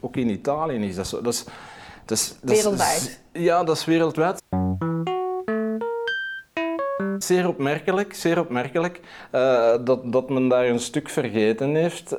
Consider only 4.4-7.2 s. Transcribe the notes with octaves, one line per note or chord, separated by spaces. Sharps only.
F#2
E3
F#4
A3
A#4
G6
E4
C#5
G3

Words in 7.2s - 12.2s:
Zeer opmerkelijk. Zeer opmerkelijk uh, dat, dat men daar een stuk vergeten heeft.